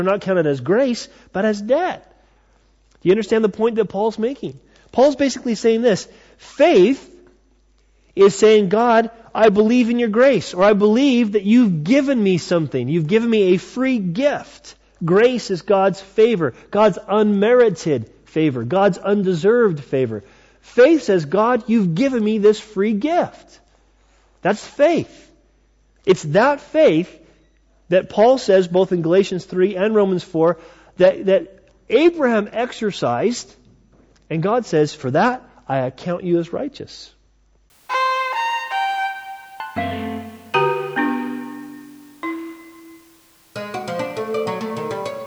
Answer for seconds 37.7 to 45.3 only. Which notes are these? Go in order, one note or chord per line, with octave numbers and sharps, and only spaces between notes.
C5
A#5
G5
A5 C6 F#6
F#2 A#3 C4 A#4 B4 E5 F5
A3 C4 A4
D3 F#4 G4 B4 G5 A#5
B3 D4 F4
E4
G#3
F#4
F3
D4
A3
D5
F#3
A3
D#3
G3
C#5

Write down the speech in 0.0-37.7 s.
not counted as grace, but as debt. Do you understand the point that Paul's making? Paul's basically saying this. Faith is saying, God, I believe in your grace, or I believe that you've given me something. You've given me a free gift. Grace is God's favor, God's unmerited favor, God's undeserved favor. Faith says, God, you've given me this free gift. That's faith. It's that faith that Paul says both in Galatians 3 and Romans 4 that, that Abraham exercised, and God says, for that I account you as righteous.